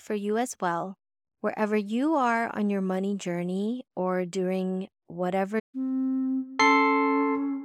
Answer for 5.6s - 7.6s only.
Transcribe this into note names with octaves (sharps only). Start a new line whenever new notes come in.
C4
C#4 A4 C6 C7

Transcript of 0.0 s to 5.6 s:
for you as well, wherever you are on your money journey or during whatever